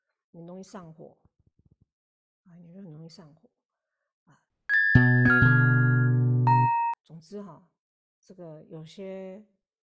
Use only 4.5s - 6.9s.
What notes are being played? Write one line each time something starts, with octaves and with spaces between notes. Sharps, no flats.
G#6 A6
B2
B2 B3 F6 G#6
B2 D3
A#5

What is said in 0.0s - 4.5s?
你容易上火啊，你就很容易上火啊。